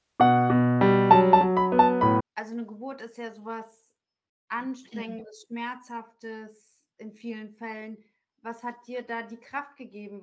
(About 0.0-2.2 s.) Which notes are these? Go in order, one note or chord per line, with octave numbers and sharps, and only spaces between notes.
B2 F#5
B2
G3
F#3 A5
A5
F#3
B5
B3
A5
A2 B5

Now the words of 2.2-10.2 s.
also eine Geburt ist ja sowas Anstrengendes, Schmerzhaftes in vielen Fällen. Was hat dir da die Kraft gegeben?